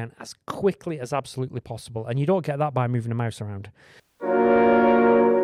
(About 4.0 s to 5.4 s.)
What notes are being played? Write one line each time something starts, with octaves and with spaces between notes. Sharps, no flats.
F#3 A#3 D4 F4 A#4 C#5